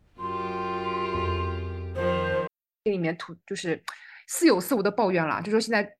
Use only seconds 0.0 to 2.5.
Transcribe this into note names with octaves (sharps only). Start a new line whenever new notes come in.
F#2 F4 G4 C6
F2
D#3 F3 D#4 C5